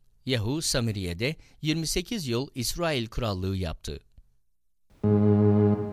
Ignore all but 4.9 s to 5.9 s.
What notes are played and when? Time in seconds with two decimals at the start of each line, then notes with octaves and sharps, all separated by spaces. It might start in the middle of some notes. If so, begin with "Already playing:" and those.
5.04 G#2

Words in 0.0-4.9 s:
Yahu Samiriye'de 28 yıl İsrail krallığı yaptı.